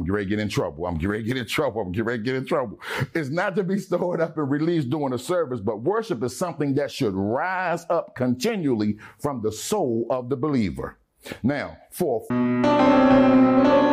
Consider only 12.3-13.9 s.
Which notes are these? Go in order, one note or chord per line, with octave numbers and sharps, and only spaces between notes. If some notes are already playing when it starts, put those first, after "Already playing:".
Already playing: B2
D4
C4
C#4
B2 C4
C4
C#4
D4
C#4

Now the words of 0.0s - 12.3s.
ready to get in trouble. I'm ready to get in trouble. I'm ready to get in trouble. It's not to be stored up and released during a service, but worship is something that should rise up continually from the soul of the believer. Now, for